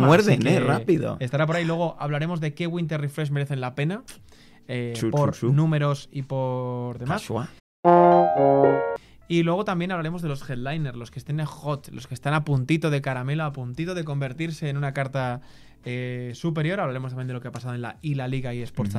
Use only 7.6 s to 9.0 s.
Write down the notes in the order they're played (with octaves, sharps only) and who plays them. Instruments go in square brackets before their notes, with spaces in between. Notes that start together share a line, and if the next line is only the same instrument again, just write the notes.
[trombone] F3 [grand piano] F5 G#5
[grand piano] D#5
F5
D#5 G5
[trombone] C#3 [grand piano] C#5 F5
[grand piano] A#4 C#5